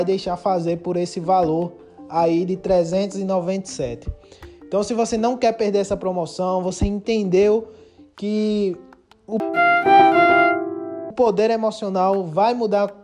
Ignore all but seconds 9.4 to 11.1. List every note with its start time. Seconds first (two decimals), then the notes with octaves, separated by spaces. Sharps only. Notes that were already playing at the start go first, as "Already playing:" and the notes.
Already playing: E4 G4
9.55 F5
9.85 E4 G4 G5
9.99 E4 G4
10.15 F4 F5
10.29 E4 G4